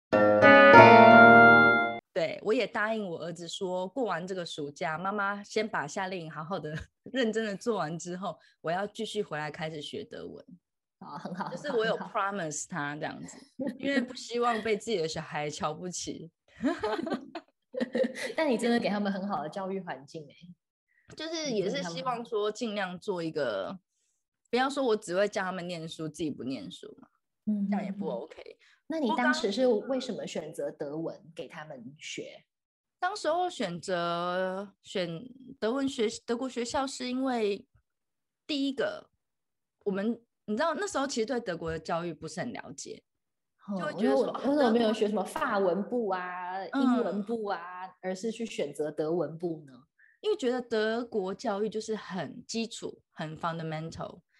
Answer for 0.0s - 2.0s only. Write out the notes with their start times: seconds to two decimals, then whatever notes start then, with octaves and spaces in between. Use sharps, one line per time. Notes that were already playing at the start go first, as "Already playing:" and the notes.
0.13 G#2
0.42 G#3 B3 C#4
0.73 A#2 A3 A#4 F5
1.11 D#2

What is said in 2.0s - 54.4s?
对，我也答应我儿子说，过完这个暑假，妈妈先把夏令营好好的、认真的做完之后，我要继续回来开始学德文。啊，很好，就是我有 promise 他这样子，因为不希望被自己的小孩瞧不起。但你真的给他们很好的教育环境哎、就是也是希望说尽量做一个，不要说我只会教他们念书，自己不念书嘛，嗯这样也不 OK。那你当时是为什么选择德文给他们学？当时候选择选德文学德国学校，是因为第一个，我们你知道那时候其实对德国的教育不是很了解，就会觉得为什么没有学什么法文部啊、英嗯文部啊，而是去选择德文部呢？因为觉得德国教育就是很基础、很 fundamental。